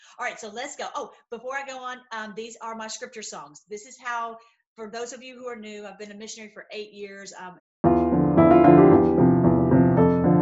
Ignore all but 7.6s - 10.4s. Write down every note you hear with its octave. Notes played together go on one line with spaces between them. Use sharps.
E2 F4
D3 F3
E2 E4
F4
D3 F3 F4
G4
E2
C3 F3
E2
C3 F3
F2 A4
D3 F3